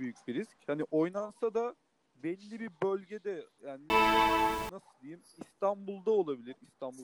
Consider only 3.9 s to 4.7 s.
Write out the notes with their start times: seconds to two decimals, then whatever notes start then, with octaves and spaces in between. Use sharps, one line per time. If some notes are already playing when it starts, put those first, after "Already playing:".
Already playing: A3 E4 A4